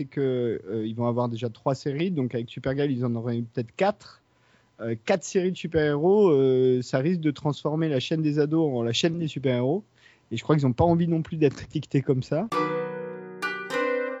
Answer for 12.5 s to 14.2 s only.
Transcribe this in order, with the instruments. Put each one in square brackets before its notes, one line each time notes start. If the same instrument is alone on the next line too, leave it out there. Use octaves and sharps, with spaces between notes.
[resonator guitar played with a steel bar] B2 D#3 F#3 [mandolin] B4 D6
[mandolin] G4 F#6
[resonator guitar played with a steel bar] C4 [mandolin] D4 B4 C5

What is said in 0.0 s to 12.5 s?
que euh, ils vont avoir déjà trois séries, donc avec Supergirl, ils en auraient eu peut-être quatre. Euh, quatre séries de super-héros, euh, ça risque de transformer la chaîne des ados en la chaîne des super-héros. Et je crois qu'ils n'ont pas envie non plus d'être étiquetés comme ça.